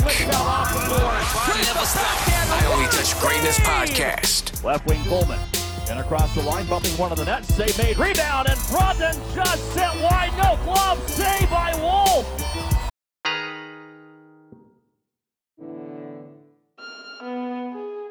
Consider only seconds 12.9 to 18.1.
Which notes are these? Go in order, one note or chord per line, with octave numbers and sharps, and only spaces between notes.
D#3 G#4 B4 A#5
A2 D3 E3 B3 E4
F6
B3
G#4